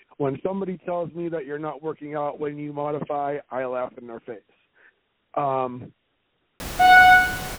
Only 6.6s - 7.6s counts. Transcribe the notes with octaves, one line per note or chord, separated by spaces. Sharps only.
F#5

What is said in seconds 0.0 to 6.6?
When somebody tells me that you're not working out when you modify, I laugh in their face. Um,